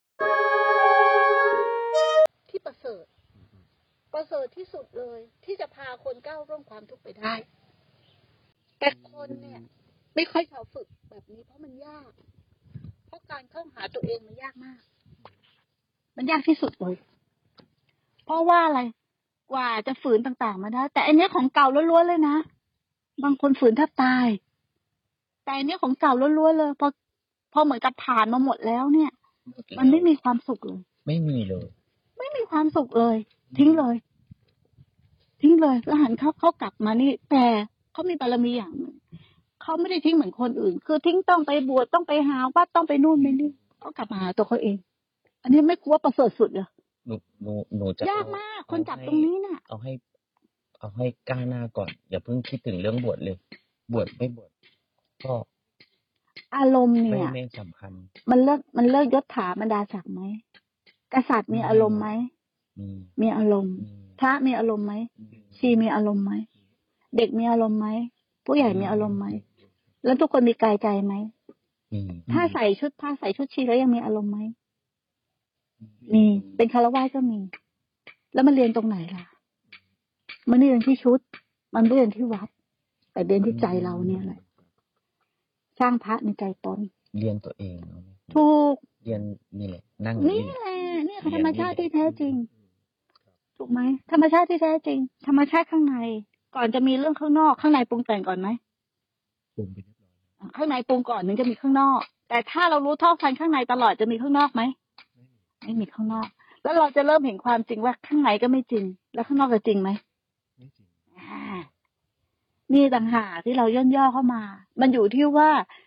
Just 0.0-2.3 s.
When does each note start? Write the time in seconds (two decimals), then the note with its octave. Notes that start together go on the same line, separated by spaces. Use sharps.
0.21 G#4 C#5 D#5
0.77 G5
1.39 A#4
1.93 D#5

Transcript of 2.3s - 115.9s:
ที่ประเสริฐอืมอืมประเสริฐที่สุดเลย ที่จะพาคนก้าวร่วงความทุกข์ไปได้แต่คนเนี่ยไม่ค่อยชอบฝึกแบบนี้เพราะมันยากเพราะการเข้าหาตัวเองมันยากมากมันยากที่สุดเลยเพราะว่าอะไรกว่าจะฝืนต่างๆมาได้ แต่อันเนี้ยของเก่าล้วนๆเลยนะบางคนฝืนแทบตายแต่อันเนี้ยของเก่าล้วนๆเลย พอพอเหมือนกับผ่านมาหมดแล้วเนี่ยมันไม่มีความสุขเลย ไม่มีเลยไม่มีความสุขเลยทิ้งเลยทิ้งเลยแล้วหันเขาเขากลับมานี่ แต่เขามีบารมีอย่างหนึ่งเขาไม่ได้ทิ้งเหมือนคนอื่น คือทิ้งต้องไปบวชต้องไปหาวัดต้องไปนู่นไปนี่เขากลับมาหาตัวเขาเองอันนี้ไม่กลัวประเสริฐสุดเลยหนูหนูหนูจะยากมาก คนจับตรงนี้น่ะ เอาให้เอาให้ก้าวหน้าก่อน อย่าเพิ่งคิดถึงเรื่องบวชเลยบวชไม่บวชก็อารมณ์ไม่เนี่ย ไม่สำคัญมันเลิกมันเลิกยศถาบรรดาศักดิ์ไหมกษัตริย์มีอารมณ์ไหมมีมีอารมณ์มีพระมีอารมณ์ไหมชีมีอารมณ์ไหมเด็กมีอารมณ์ไหมผู้ใหญ่มีอารมณ์ไหมแล้วทุกคนมีกายใจไหมมีถ้าใส่ชุดผ้าใส่ชุดชีแล้วยังมีอารมณ์ไหมมีเป็นคารวะก็มีแล้วมันเรียนตรงไหนล่ะมันไม่เรียนที่ชุดมันไม่เรียนที่วัดแต่เรียนที่ใจเราเนี่ยแหละสร้างพระในใจตนเรียนตัวเองเอาไหมถูกเรียนนี่แหละนั่งนี่นี่แหละนี่คือธรรมชาติที่แท้จริงถูกไหมธรรมชาติที่แท้จริง ธรรมชาติข้างในก่อนจะมีเรื่องข้างนอก ข้างในปรุงแต่งก่อนไหมปรุงไปเรียบร้อยแล้วข้างในปรุงก่อนถึงจะมีข้างนอก แต่ถ้าเรารู้เท่าทันข้างในตลอดจะมีข้างนอกไหมไม่มีไม่มีข้างนอกแล้วเราจะเริ่มเห็นความจริงว่าข้างในก็ไม่จริง แล้วข้างนอกจะจริงไหมไม่จริงนี่ต่างหากที่เราย่นย่อเข้ามามันอยู่ที่ว่า